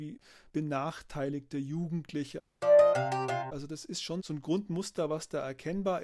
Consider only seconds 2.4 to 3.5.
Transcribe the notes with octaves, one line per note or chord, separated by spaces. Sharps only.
F3 D5
D#5
C3 F5
G4
C3 F4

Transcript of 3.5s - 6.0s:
Also das ist schon so ein Grundmuster, was da erkennbar